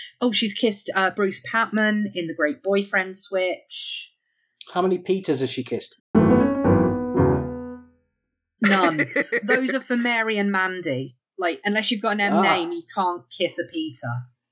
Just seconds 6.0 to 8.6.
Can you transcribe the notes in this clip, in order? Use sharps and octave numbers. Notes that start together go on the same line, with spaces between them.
G#1 F#2 E3 A3
B3
C#4
C#4
G#1 F#2 E3 B3
E1 E2 C#3 F#3